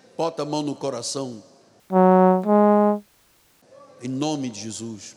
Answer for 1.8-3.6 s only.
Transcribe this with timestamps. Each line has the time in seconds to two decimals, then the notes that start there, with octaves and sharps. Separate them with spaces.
1.93 F#3
2.46 G#3